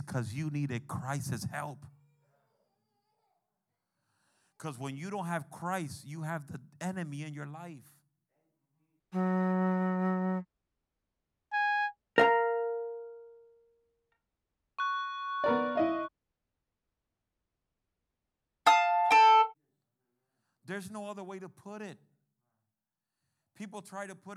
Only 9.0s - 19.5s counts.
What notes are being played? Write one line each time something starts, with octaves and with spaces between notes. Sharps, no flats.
F#3
G#5
A#4 F5 A#5
C#6 F#6
B3 A#4 D5
E4 D#5 F5
F5 A5 D#6
A4 G5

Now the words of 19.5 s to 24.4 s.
There's no other way to put it. People try to put